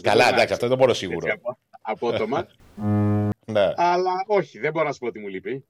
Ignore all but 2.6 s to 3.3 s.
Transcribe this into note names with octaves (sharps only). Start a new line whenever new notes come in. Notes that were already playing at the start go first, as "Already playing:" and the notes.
G#2